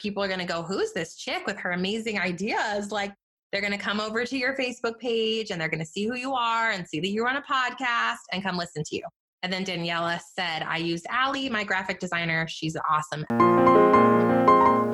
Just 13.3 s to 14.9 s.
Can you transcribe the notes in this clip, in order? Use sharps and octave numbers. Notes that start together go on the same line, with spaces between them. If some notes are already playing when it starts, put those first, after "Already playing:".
Already playing: A#2
F3 C6
C4
C6
G#3
A#2 C6
F3
C4
G#3 C6
A#5
A#2 C6